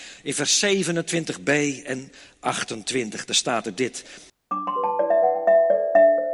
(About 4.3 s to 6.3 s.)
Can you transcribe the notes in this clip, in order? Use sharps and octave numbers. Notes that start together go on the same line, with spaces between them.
D4 D6
C6
G4 B4
A5
E4 D5
E5
B4 F#5
G5
F#4 E5
A4 C5 D5
D4 E5
C5